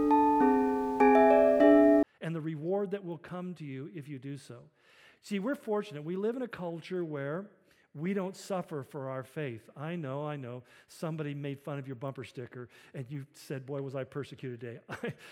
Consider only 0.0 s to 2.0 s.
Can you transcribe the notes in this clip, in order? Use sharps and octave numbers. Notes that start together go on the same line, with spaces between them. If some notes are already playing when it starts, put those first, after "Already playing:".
Already playing: D4 A4
A5
C4 G#4
C4 G#4 G#5
E5
D5
D4 G#4 E5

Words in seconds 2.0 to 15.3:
and the reward that will come to you if you do so. See, we're fortunate. We live in a culture where we don't suffer for our faith. I know, I know. Somebody made fun of your bumper sticker and you said, Boy, was I persecuted today.